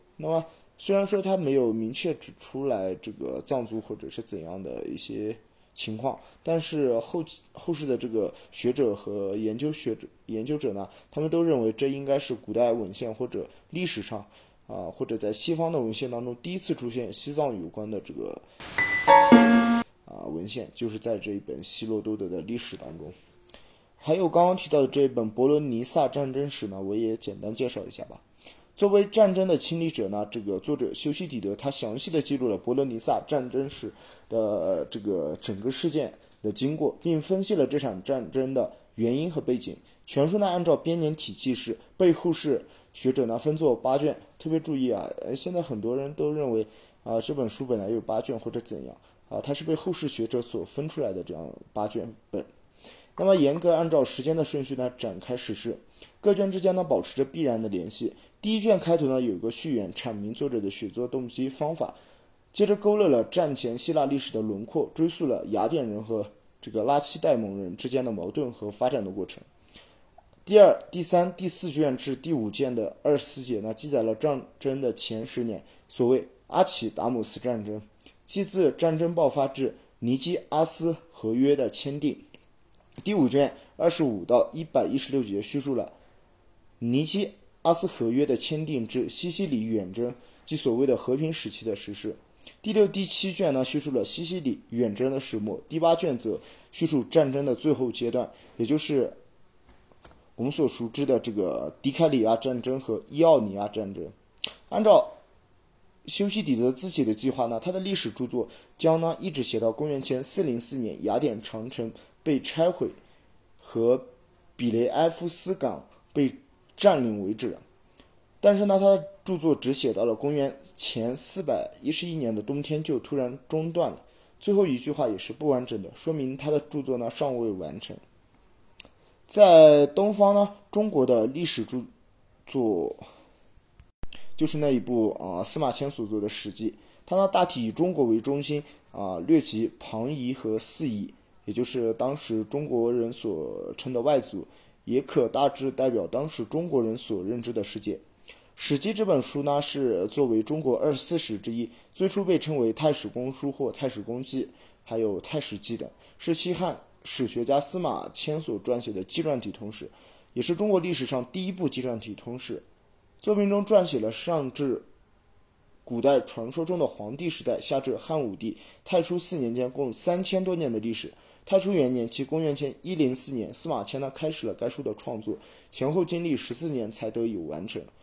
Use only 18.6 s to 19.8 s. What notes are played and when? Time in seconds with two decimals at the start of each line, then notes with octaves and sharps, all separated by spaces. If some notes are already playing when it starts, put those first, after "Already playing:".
18.78 B6
19.08 C#5 A5 A#5
19.32 A#3